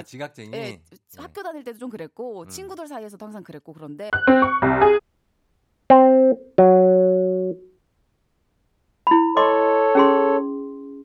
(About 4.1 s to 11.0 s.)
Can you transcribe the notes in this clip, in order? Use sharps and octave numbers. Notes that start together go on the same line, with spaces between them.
F#6
C4
C#6
C2
G#4
C4
F#3
E4 B5
A4 C#5 D#5 C6 D6
C#4 G#4 C6